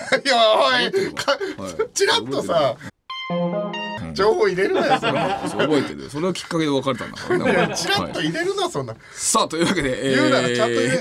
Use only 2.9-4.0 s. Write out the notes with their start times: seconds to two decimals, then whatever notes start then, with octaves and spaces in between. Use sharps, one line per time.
3.10 C6
3.30 F3
3.53 G#3
3.73 A#5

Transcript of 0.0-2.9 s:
いやおいチラッとさ